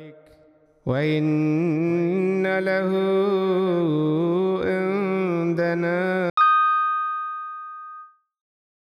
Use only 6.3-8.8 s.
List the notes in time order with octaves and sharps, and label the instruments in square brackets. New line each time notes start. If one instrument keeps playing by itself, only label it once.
[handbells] D#6 G6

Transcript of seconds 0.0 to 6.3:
وإن له عندنا